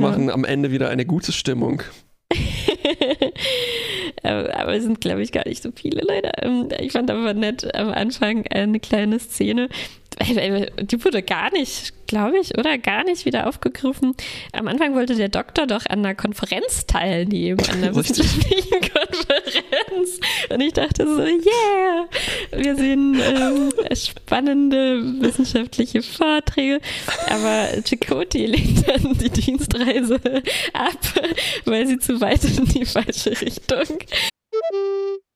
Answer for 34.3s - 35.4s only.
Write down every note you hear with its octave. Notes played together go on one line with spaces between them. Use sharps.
A4
E5
G4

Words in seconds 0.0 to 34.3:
machen am Ende wieder eine gute Stimmung. Aber es sind, glaube ich, gar nicht so viele leider. Ähm, ich fand aber nett am Anfang eine kleine Szene. Die wurde gar nicht glaube ich, oder gar nicht wieder aufgegriffen. Am Anfang wollte der Doktor doch an einer Konferenz teilnehmen, an einer wissenschaftlichen Konferenz. Und ich dachte so, yeah, wir sehen ähm, spannende wissenschaftliche Vorträge. Aber Chakoti lehnt dann die Dienstreise ab, weil sie zu weit in die falsche Richtung